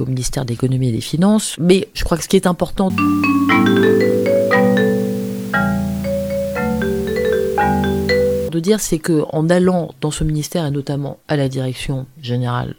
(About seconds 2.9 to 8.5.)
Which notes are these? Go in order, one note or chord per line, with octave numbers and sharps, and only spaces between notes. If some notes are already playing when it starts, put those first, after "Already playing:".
Already playing: G2 F#3 A3
D4
C#4
A2 G3 B3 E4
G4
G4
A4
B4
C#5
B2 G3 B3 B4
A4
E2 C#3 E3 G3
C#5
C#5
D2 C#3 F#3 A3 B4
G4
A4
B4
A4
G4
E2 D3 G3 B3
G4
B4